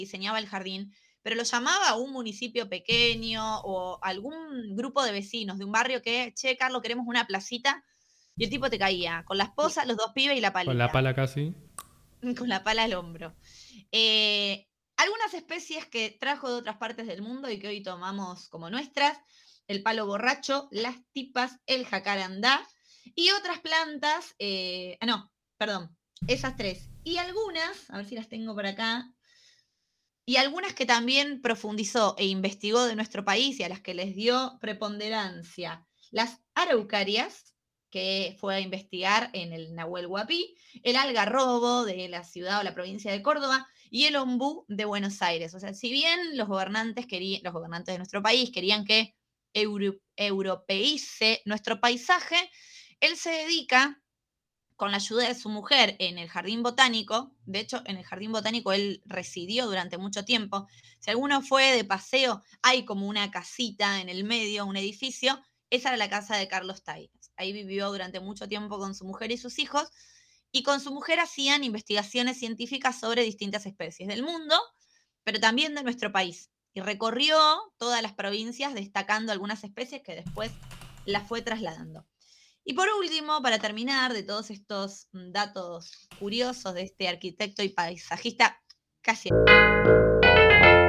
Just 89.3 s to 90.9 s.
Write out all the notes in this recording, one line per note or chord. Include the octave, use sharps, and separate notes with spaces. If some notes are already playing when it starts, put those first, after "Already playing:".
Already playing: A1
G#3 G#4 B4
A1
F2 B4
A4
G#4
F2 F4 A4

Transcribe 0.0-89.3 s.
diseñaba el jardín, pero lo llamaba un municipio pequeño o algún grupo de vecinos de un barrio que, che, Carlos, queremos una placita. Y el tipo te caía, con la esposa, los dos pibes y la palita Con la pala casi. con la pala al hombro. Eh, algunas especies que trajo de otras partes del mundo y que hoy tomamos como nuestras, el palo borracho, las tipas, el jacarandá y otras plantas, eh, ah, no, perdón, esas tres. Y algunas, a ver si las tengo por acá, y algunas que también profundizó e investigó de nuestro país y a las que les dio preponderancia. Las araucarias, que fue a investigar en el Nahuel Huapi, el algarrobo de la ciudad o la provincia de Córdoba y el ombú de Buenos Aires. O sea, si bien los gobernantes querían, los gobernantes de nuestro país querían que euro- europeice nuestro paisaje, él se dedica con la ayuda de su mujer en el jardín botánico. De hecho, en el jardín botánico él residió durante mucho tiempo. Si alguno fue de paseo, hay como una casita en el medio, un edificio. Esa era la casa de Carlos Tais. Ahí vivió durante mucho tiempo con su mujer y sus hijos. Y con su mujer hacían investigaciones científicas sobre distintas especies del mundo, pero también de nuestro país. Y recorrió todas las provincias destacando algunas especies que después las fue trasladando. Y por último, para terminar de todos estos mm, datos curiosos de este arquitecto y paisajista casi